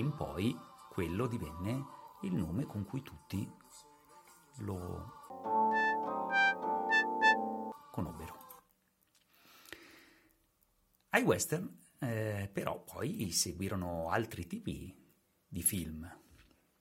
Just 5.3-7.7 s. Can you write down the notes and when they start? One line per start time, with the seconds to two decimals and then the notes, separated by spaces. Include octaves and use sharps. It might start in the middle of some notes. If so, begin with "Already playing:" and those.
Already playing: F#2 F#3 C4
5.44 A2 A3 D4 A4
5.73 A5
6.03 F#3 C4 D#4
6.32 G5
6.62 A#2 G3 D4 A4
6.91 A5
7.21 A2 G3 C4 A5